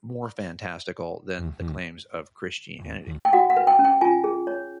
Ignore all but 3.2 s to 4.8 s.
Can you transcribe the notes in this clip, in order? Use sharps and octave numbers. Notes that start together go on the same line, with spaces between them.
G5
F#4 F#5
F#5
B4
G5
C#4
G5
F4 G#5
G#4
C#5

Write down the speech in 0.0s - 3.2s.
more fantastical than the Mhm. claims of Christianity.